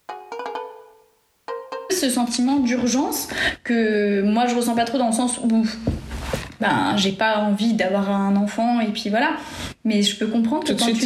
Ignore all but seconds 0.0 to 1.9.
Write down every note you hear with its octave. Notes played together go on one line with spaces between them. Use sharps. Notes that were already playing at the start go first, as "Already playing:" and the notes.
F#4 G#4
A#4
B4
G#4 A#4
A4 B4
A#4 C5
A#4 C5